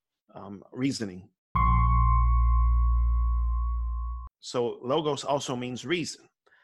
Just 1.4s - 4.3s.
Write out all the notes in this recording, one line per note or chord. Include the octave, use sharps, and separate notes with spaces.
A#1 C6 C#6